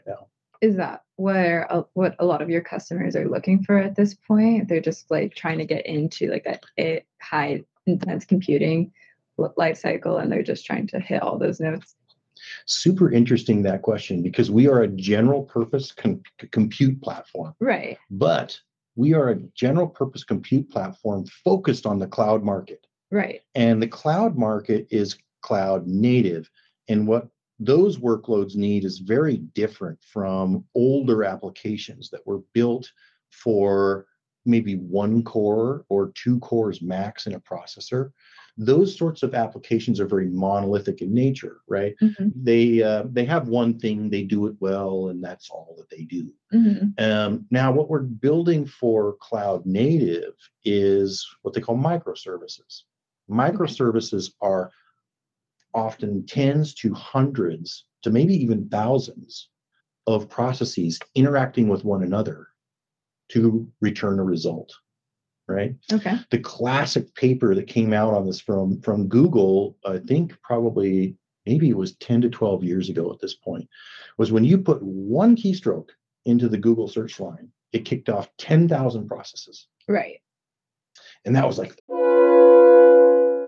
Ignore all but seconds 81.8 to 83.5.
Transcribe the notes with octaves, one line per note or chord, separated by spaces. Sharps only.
C#4 F4 B4